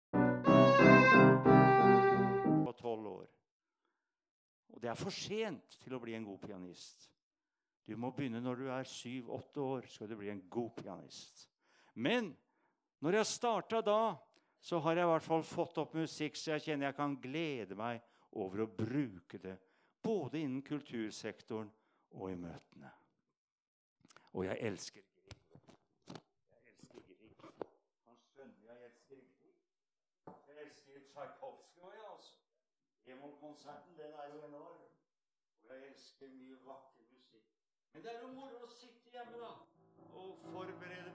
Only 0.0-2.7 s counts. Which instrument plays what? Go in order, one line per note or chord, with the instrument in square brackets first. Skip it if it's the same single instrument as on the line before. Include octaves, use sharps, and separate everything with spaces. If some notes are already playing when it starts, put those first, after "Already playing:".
[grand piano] B2 F#3 B3 D4
[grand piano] C3 E3 G3 B3 D#4 [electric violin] C#5
[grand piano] C3 E3 G3 B3 D#4 [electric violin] C5
[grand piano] C3 D#3 G3 A#3
[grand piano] C3 D#3 G3 A#3 [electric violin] G4
[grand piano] B2 G3 A#3
B2 G3 A#3
D#3 G#3 C4 D#4